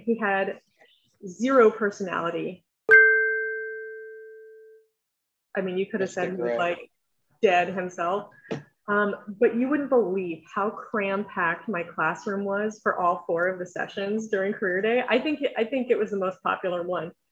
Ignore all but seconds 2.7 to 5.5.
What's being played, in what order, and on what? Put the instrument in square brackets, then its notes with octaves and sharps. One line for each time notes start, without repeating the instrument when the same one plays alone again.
[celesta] A4 G6 C7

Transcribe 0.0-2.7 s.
He had zero personality.